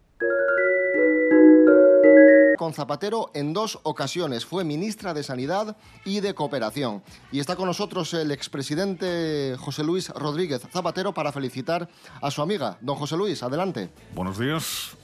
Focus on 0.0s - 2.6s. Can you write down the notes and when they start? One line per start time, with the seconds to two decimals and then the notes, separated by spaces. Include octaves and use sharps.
0.20 F4 A#4 C#5 G#6
0.30 F6
0.39 F#6
0.48 F6
0.57 F#4 C#5 B6
0.94 D#4 G#4 B4 B6
1.31 D#4 F#4 B4 G#6
1.67 F#4 A#4 C#5 F6
2.04 D#4 A#4 C#5 B6
2.17 G#6
2.28 A#6